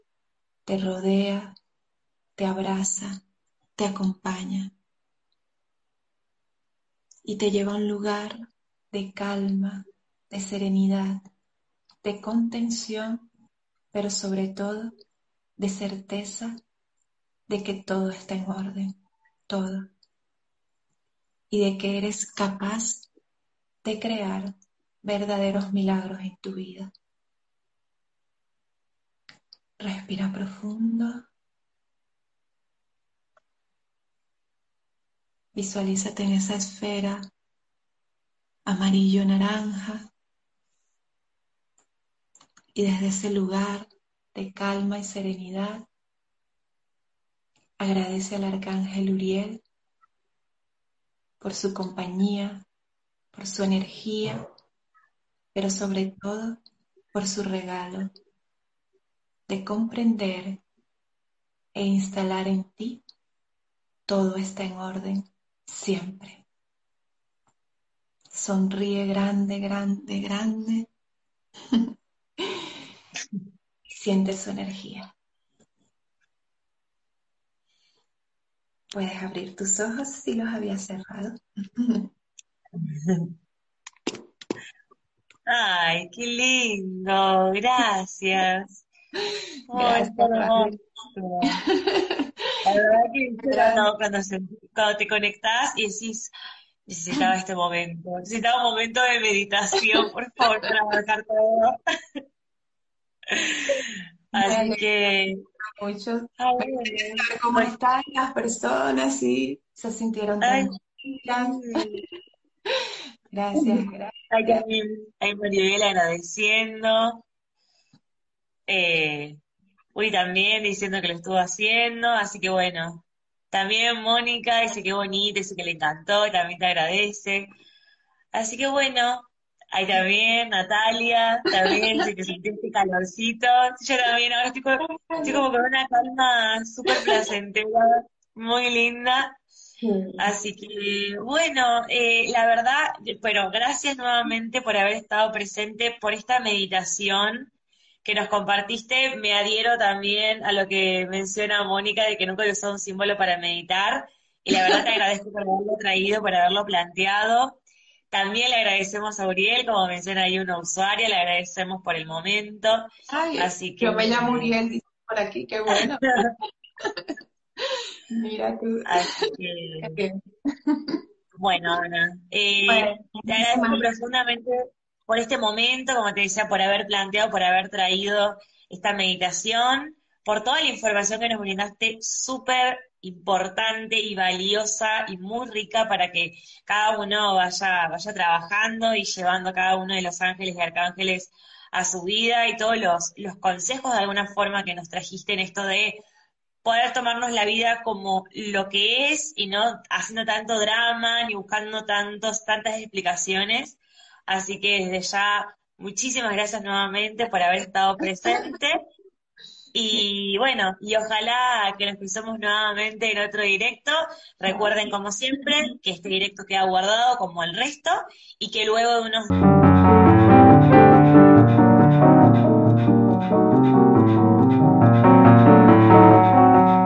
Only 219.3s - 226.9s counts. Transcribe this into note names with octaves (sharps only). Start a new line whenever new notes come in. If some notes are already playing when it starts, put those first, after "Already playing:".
Already playing: F#2
D3 G3
F#2
F#3 A3
A2
G3 C4 G4
D3
A3 D4 G4 C5
D3
G3 D4 A4
A#2
F#3 A#3 D4
D3
F#3 C4 D#4 F#4
A#2
A3 D#4
A#2
G3 A#3 D4
F#3
A3 D#4 F#4
C3
G3 A#3 F#4
A2
F#3 A#3
C3
D#3 F#3
A#2
F#3 C4 F#4
A#2
F#3 A3 D4
A2
F#3 A3 D#4
F#3
C4 F#4
F#3